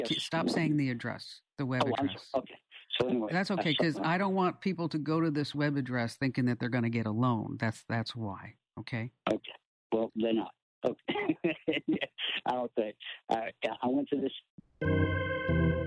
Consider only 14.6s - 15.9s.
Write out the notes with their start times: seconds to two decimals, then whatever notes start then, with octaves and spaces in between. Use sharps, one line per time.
14.81 F#2 D#3 C5
15.48 E2 C3 E3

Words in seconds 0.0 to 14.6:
Yes. k- Stop saying the address, the web Oh, I'm address. Okay. So anyway, That's okay because I don't want people to go to this web address thinking that they're going to get a loan. That's that's why. Okay. Okay. Well, they're not. Okay. I don't think. I, I went to this